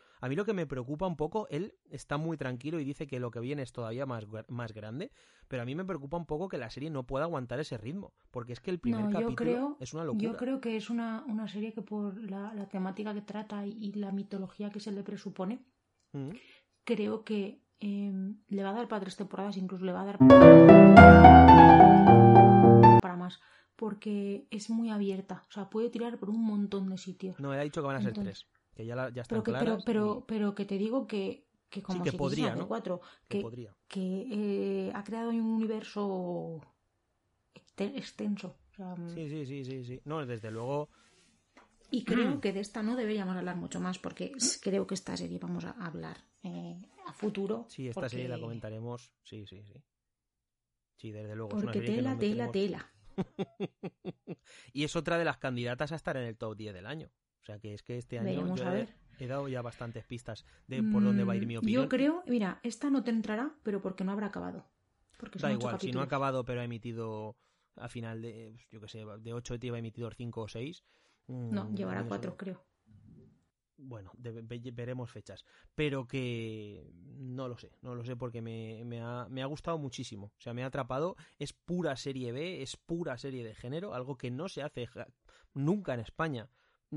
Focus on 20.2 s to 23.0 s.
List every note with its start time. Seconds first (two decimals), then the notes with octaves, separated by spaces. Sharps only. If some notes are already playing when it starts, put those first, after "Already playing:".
Already playing: C3
20.30 C#5
20.40 E3 D5
20.68 G3 E5
20.97 E2 F5
21.24 C3 F#5
21.48 E3 A5
21.58 G#5
21.69 G5
21.79 G3 F#5
22.07 A#2 G5
22.35 G3 G5
22.63 A#2
22.83 A5